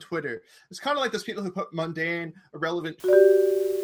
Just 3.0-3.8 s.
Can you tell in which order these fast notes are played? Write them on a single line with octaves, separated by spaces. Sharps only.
F#4 D5 G4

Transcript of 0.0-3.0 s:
Twitter. It's kind of like those people who put mundane, irrelevant